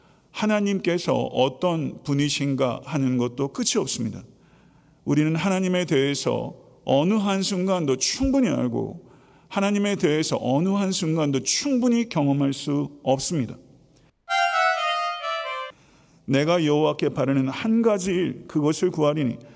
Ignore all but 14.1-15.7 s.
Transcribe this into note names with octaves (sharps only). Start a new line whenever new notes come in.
F5 G5
E5 F#5
D#5 F5
D5 E5
C5 D5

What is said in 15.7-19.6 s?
내가 여호와께 바르는 한 가지 일 그것을 구하리니